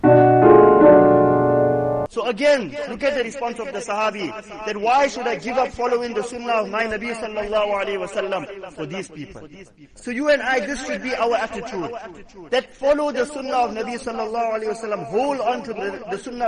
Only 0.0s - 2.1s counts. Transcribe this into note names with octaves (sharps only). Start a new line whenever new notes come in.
B2 D4 F#4
A3 F4 G#4
F#3 D4 F#4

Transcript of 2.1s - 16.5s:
So again, look at the response of the Sahabi, that why should I give up following the sunnah of my Nabi sallallahu alayhi wasallam for these people? So you and I, this should be our attitude. That follow the sunnah of Nabi sallallahu alayhi wasallam, hold on to the, the sunnah